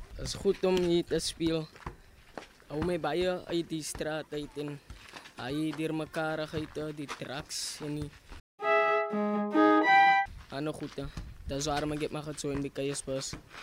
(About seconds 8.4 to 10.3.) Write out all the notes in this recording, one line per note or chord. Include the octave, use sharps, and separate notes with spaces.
G#4 E5
G#3
D#4 G#4
G5 B5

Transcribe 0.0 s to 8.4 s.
Dit is goed om hier te speel. Hou my baie uit die straat uit en hy deur mekaar uit die drugs en die